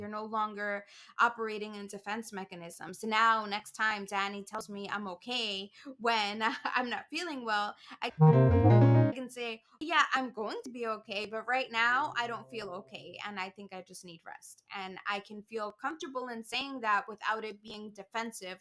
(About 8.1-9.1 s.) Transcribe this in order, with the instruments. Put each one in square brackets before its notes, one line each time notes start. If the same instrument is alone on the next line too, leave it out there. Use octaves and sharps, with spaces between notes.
[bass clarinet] D#3
[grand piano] A#3
[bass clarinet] C3 [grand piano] C4
[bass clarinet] F2 [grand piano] A#3
[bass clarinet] F#2
G#2
[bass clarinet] A#2 [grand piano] G#3
[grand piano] C#4
D#4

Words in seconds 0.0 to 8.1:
You're no longer operating in defense mechanisms. So now, next time Danny tells me I'm okay when I'm not feeling well, I